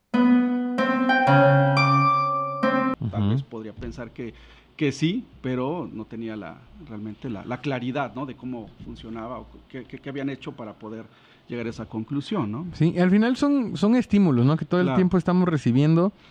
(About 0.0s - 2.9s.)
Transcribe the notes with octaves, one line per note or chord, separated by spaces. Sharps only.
B3
C4
G5
C#3
D6
C4